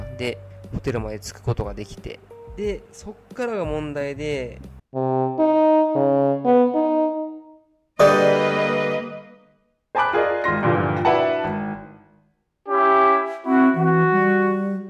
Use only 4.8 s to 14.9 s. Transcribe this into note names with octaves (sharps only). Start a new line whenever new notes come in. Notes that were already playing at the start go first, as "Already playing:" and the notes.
C3
D#4
C#3
B3
D#4
D3 G3 A#3 G#4 B4 D5 D#5 D#6
C5 G#5 A5 B5 D6 F#6
F4 G#4 A#4 D5 D#5
G#1 F4 C6 A#6
G2 A#2 D3 E3 F3
D4 E4 F#4 B4 F#5 A5
G#1
C#4 E4 G4
C4 E4 F#4
E3 F#4
G3